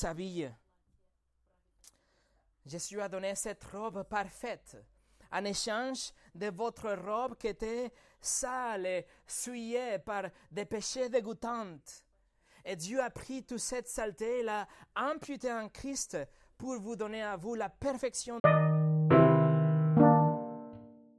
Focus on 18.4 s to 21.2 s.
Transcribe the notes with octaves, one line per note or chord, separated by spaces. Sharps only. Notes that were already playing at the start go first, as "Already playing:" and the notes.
D#3 D5 D#5
C3 E3 E4
A#3 D4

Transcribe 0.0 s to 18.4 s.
habille. Jésus a donné cette robe parfaite en échange de votre robe qui était sale et souillée par des péchés dégoûtants. Et Dieu a pris toute cette saleté et l'a imputée en Christ pour vous donner à vous la perfection